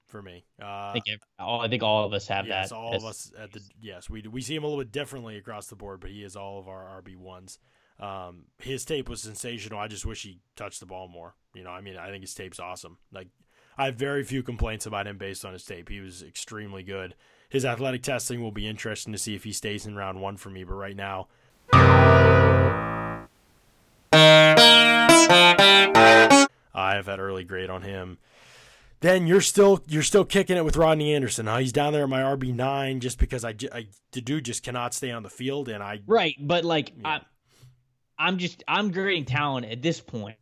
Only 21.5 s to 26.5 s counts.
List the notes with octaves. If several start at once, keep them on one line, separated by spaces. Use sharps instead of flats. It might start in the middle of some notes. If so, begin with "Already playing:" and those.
A1 F#2 C3 A#4 B4 D6 D#6
D#3
A#3
E4
F3
G3
A2
C#4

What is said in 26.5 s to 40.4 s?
I have that early grade on him. Then you're still you're still kicking it with Rodney Anderson. Huh? He's down there at my RB nine just because I, I the dude just cannot stay on the field, and I right. But like, yeah. I, I'm just I'm grading talent at this point.